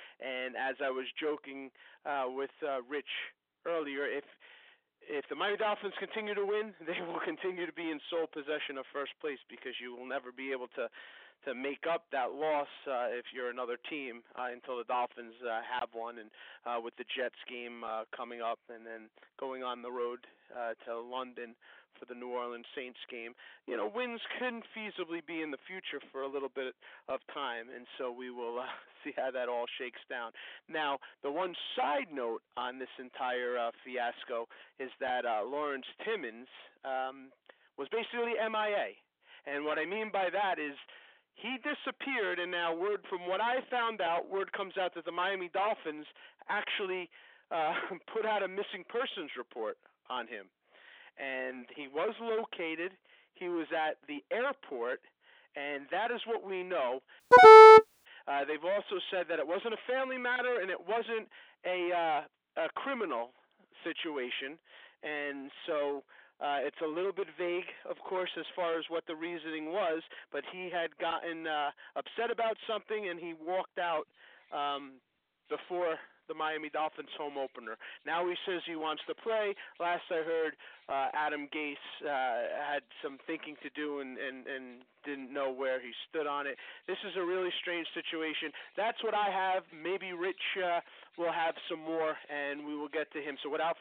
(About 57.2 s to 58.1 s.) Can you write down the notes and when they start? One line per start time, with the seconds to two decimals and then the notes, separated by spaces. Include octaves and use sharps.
57.32 B4
57.38 F#5
57.44 A4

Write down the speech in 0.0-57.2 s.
And as I was joking uh, with uh, Rich earlier, if if the Miami Dolphins continue to win, they will continue to be in sole possession of first place because you will never be able to to make up that loss uh, if you're another team uh, until the Dolphins uh, have one, and uh, with the Jets game uh, coming up, and then going on the road uh, to London for the New Orleans Saints game. You know, wins can feasibly be in the future for a little bit of time, and so we will uh, see how that all shakes down. Now, the one side note on this entire uh, fiasco is that uh, Lawrence Timmons um, was basically MIA. And what I mean by that is he disappeared, and now word from what I found out, word comes out that the Miami Dolphins actually uh, put out a missing persons report on him, and he was located. He was at the airport, and that is what we know.